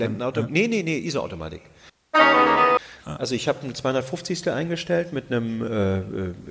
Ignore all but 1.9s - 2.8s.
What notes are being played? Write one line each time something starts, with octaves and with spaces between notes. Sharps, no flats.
D#4
D#2 C#4
C#3 B3
A#3
E3 B3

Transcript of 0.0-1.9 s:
dann, Blendenauto. ja. Nee, nee, nee, ISO-Automatik.